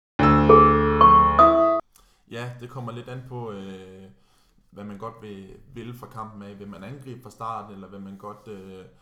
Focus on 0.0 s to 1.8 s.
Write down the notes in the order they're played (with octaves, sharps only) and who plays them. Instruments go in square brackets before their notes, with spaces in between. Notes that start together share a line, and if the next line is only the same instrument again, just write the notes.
[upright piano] D2 E6
[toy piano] G#4 A4
C#6
[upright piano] E4 [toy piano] D#6